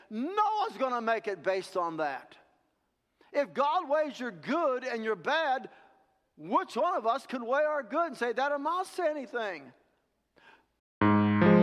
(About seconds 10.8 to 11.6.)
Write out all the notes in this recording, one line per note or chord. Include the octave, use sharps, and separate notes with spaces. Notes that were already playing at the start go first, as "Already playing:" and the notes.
G#2
F3 G#3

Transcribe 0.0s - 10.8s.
No one's going to make it based on that. If God weighs your good and your bad, which one of us could weigh our good and say that amounts to anything?